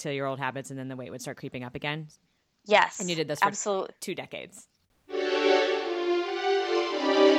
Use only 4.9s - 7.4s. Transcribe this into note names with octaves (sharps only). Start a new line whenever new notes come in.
D4 F#4 G4 A4 C#5
F4
G4 F#5
F4 A4 D5 C6
C#4 D#4 G4 D5 B5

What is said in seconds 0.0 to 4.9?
to your old habits and then the weight would start creeping up again Yes. And you did this for absolutely. two decades.